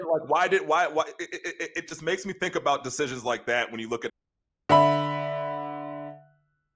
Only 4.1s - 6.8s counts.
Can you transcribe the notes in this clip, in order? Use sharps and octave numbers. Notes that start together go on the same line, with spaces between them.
D3 E5 B5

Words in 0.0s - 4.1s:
Like, why did why why? It, it, it- just makes me think about decisions like that when you look at